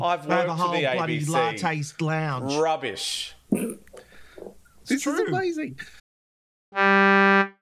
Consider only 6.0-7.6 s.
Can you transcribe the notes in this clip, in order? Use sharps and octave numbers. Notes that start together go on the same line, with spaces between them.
G3